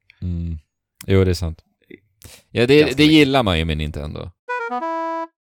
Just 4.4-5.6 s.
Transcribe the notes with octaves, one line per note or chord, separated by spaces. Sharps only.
B4
A#4
B3
E4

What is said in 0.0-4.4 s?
Mm. Jo, det är sant. Ja, det, det gillar man ju med Nintendo.